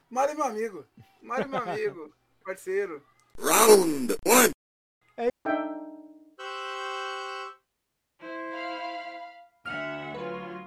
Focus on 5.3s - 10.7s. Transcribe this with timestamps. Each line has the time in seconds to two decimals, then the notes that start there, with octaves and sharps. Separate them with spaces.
5.45 D4 D#4 A4 E5 G5
6.39 G4 C5 C#6 E6 F#6 G6
8.20 E4 C5
8.53 F5 B5
9.65 D2 E5 F#5 F6
10.14 F#3 F4 B4